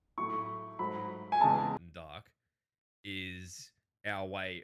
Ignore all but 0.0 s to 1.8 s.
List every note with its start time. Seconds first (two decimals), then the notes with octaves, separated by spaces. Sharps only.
0.18 A2 F#3 A3 C#6
0.79 G#2 F#3 A3 B5
1.32 G#5
1.41 E2 C#3 G#3 A5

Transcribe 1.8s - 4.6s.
and dark is our way